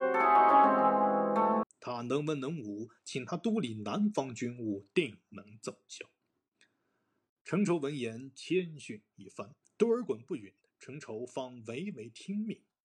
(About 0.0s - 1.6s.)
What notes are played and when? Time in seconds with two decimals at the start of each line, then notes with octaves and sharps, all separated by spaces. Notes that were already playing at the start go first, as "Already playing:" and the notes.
Already playing: C3 F#3 F#4 C5
0.14 A4
0.20 E4 G#4
0.35 D#4 F#4
0.49 C#4 E4
0.63 G#3 C4
0.78 C3 E3
1.36 A3